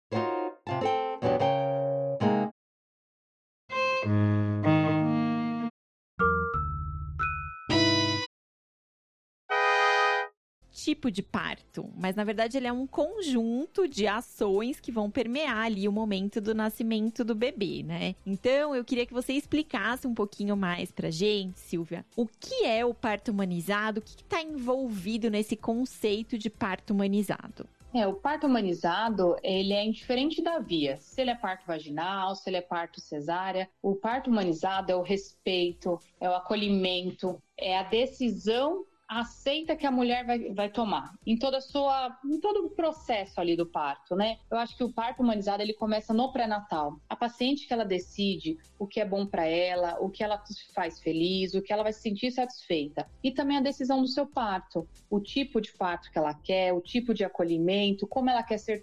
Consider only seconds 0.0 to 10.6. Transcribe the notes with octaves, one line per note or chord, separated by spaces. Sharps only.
D#4 F4 F#4 A#4 C5 C#5
C3 F4 A5
C4 A4 G5
E2 B2 F#3 B3 D4 G4
C#3 A#4 C5 C#5 G5
C3 G#3 A#3 D#4
C5
G#2
D#3
A#3
E2 F#3 A#4 D6 F6
F1 D2 E6
E6 F#6 D#7
G#2 C3 D#4 E4 B4 B5
G#4 B4 D#5 F5 G5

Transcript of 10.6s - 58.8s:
tipo de parto, mas na verdade ele é um conjunto de ações que vão permear ali o momento do nascimento do bebê, né? Então eu queria que você explicasse um pouquinho mais pra gente, Silvia, o que é o parto humanizado, o que está envolvido nesse conceito de parto humanizado. É, o parto humanizado, ele é indiferente da via. Se ele é parto vaginal, se ele é parto cesárea. O parto humanizado é o respeito, é o acolhimento, é a decisão aceita que a mulher vai, vai tomar em toda sua em todo o processo ali do parto, né? Eu acho que o parto humanizado ele começa no pré-natal. A paciente que ela decide o que é bom para ela, o que ela faz feliz, o que ela vai se sentir satisfeita e também a decisão do seu parto, o tipo de parto que ela quer, o tipo de acolhimento, como ela quer ser